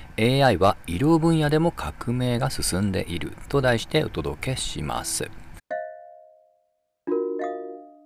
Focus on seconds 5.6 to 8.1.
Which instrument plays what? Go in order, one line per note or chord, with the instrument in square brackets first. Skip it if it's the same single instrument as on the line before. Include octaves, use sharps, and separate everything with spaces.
[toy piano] C5 D#5 F5
[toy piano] D4 [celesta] F4 F#4 A#4
[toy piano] D#5 F5 D#6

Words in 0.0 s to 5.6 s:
AI は医療分野でも革命が進んでいると題してお届けします。